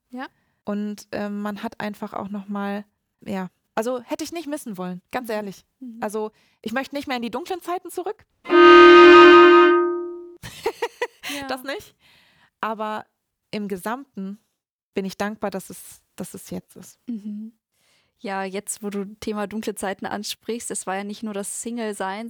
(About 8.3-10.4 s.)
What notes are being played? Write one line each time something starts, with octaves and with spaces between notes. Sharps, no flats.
D#4 F4